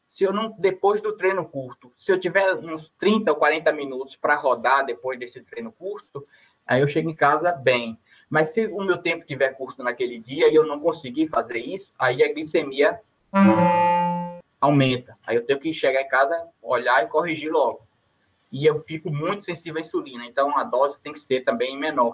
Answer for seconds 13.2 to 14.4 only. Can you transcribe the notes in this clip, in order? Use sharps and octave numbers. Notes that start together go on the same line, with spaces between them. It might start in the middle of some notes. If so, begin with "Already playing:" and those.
G3
A2
F3